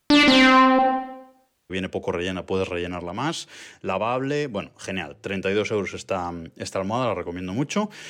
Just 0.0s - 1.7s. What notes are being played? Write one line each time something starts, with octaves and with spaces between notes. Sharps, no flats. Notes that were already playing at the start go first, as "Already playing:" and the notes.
D4
C4